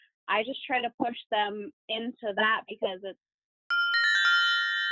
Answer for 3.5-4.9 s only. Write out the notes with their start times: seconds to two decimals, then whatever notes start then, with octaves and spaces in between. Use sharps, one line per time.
3.70 F6
3.94 A#6
4.04 A6
4.15 G6
4.25 F6